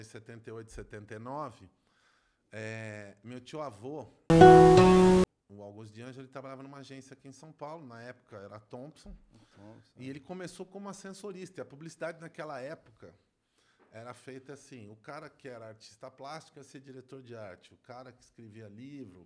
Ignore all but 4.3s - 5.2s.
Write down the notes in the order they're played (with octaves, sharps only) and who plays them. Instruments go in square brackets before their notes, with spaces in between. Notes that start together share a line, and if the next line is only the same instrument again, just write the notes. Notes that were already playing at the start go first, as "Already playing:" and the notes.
Already playing: [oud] E3
[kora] F#4
[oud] F#3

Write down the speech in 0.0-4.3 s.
78, 79. É, meu tio avô,